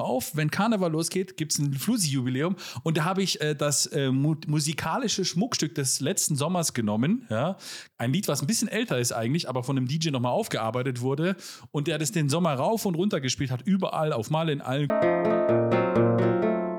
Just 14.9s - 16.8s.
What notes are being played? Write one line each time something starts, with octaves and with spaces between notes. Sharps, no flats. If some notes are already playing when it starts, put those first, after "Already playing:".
Already playing: A3 C#4 D#4
F3
A3
D#4
A#2
F#3 C4 F4
A#2
F#3 C4 F4
A3